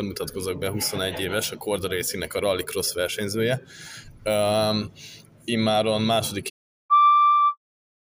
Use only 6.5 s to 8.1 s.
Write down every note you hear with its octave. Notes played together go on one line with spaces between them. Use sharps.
D6